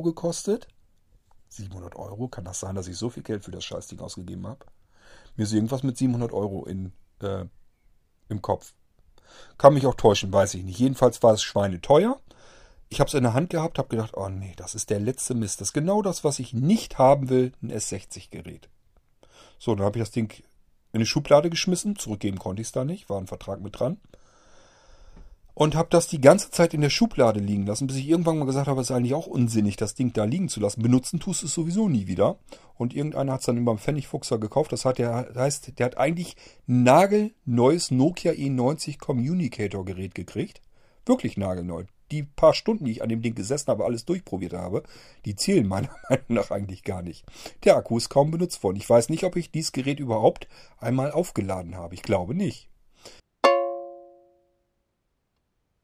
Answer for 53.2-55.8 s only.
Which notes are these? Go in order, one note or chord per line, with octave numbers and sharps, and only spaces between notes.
F4 C#5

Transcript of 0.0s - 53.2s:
gekostet. 700 Euro? Kann das sein, dass ich so viel Geld für das Scheißding ausgegeben habe? Mir ist irgendwas mit 700 Euro in, äh, im Kopf. Kann mich auch täuschen, weiß ich nicht. Jedenfalls war es schweineteuer. Ich habe es in der Hand gehabt, habe gedacht, oh nee, das ist der letzte Mist. Das ist genau das, was ich nicht haben will, ein S60-Gerät. So, dann habe ich das Ding in eine Schublade geschmissen. Zurückgeben konnte ich es da nicht, war ein Vertrag mit dran und habe das die ganze Zeit in der Schublade liegen lassen, bis ich irgendwann mal gesagt habe, es ist eigentlich auch unsinnig, das Ding da liegen zu lassen. Benutzen tust du es sowieso nie wieder. Und irgendeiner hat es dann beim Pfennigfuchser gekauft. Das hat der, heißt, der hat eigentlich nagelneues Nokia E90 Communicator Gerät gekriegt. Wirklich nagelneu. Die paar Stunden, die ich an dem Ding gesessen habe, alles durchprobiert habe, die zählen meiner Meinung nach eigentlich gar nicht. Der Akku ist kaum benutzt worden. Ich weiß nicht, ob ich dieses Gerät überhaupt einmal aufgeladen habe. Ich glaube nicht.